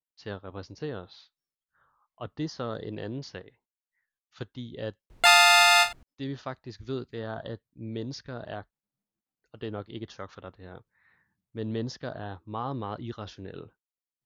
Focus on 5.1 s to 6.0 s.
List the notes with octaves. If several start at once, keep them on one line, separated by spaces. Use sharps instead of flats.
F5 A5 D#6